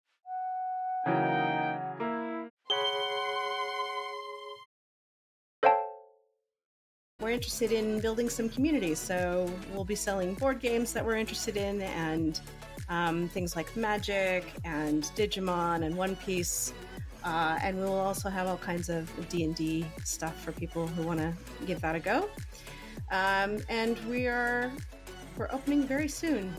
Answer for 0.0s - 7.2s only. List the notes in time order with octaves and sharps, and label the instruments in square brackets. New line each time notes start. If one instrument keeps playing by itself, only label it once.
[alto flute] F#5
[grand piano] C#3 E3 F#3 [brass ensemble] A#3 D#4 G5
[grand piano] A#3 [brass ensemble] E4
[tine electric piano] G#4 C#5 B5 [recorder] F#5 [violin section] C6 [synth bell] G7
[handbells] A4 C5 C#5 F5 G5 A5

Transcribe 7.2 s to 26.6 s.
we're interested in building some communities, so we'll be selling board games that we're interested in, and um, things like Magic and Digimon and One Piece. Uh, and we will also have all kinds of d&d stuff for people who want to give that a go um, and we are we're opening very soon,